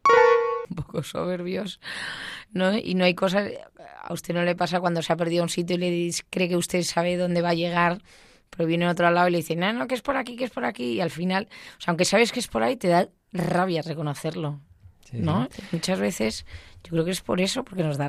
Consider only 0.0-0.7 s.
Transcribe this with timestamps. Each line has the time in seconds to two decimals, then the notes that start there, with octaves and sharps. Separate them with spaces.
0.05 C#6
0.09 A#4
0.13 B4
0.17 A5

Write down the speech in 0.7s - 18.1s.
poco soberbios, ¿no? Y no hay cosas, a usted no le pasa cuando se ha perdido un sitio y le dice, cree que usted sabe dónde va a llegar, pero viene a otro lado y le dice, no, no, que es por aquí, que es por aquí, y al final, o sea, aunque sabes que es por ahí, te da rabia reconocerlo, ¿no? Muchas veces yo creo que es por eso, porque nos da